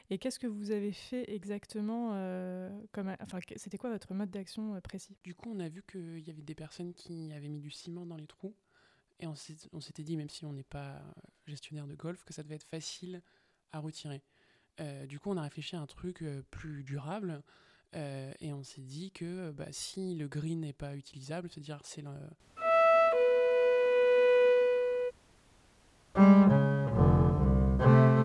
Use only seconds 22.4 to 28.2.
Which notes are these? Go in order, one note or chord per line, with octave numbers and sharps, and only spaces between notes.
E5
B4
G3 G#3
C#3
F1 D3
C2
C3 A3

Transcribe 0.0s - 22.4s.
Et qu'est-ce que vous avez fait exactement euh, comme, enfin, C'était quoi votre mode d'action euh, précis? Du coup, on a vu qu'il y avait des personnes qui avaient mis du ciment dans les trous. Et on s'était dit, même si on n'est pas gestionnaire de golf, que ça devait être facile à retirer. Euh, du coup, on a réfléchi à un truc plus durable. Euh, et on s'est dit que bah, si le green n'est pas utilisable, c'est-à-dire c'est